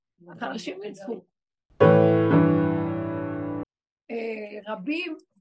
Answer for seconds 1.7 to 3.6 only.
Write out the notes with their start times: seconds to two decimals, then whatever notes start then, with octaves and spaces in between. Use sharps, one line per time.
1.80 A2 E3 B4 C#5
2.31 G2 E3